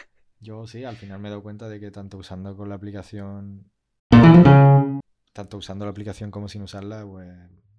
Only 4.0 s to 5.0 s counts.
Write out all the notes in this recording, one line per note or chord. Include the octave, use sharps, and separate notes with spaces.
A#2
E3
F3
C#3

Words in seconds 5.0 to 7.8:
tanto usando la aplicación como sin usarla, pues